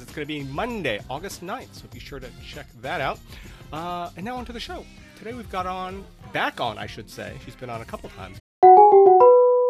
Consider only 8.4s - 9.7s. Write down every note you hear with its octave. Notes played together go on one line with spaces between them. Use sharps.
F#4 F#5
G#4 G#5
G4 G5
F#4 F#5
B4 B5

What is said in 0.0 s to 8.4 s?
it's going to be Monday, August 9th. So be sure to check that out. Uh, and now on to the show. Today we've got on, back on, I should say, she's been on a couple times